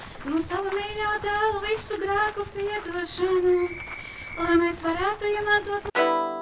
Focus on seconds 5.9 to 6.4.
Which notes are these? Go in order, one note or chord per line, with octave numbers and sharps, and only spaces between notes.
D3 G3 B3 E4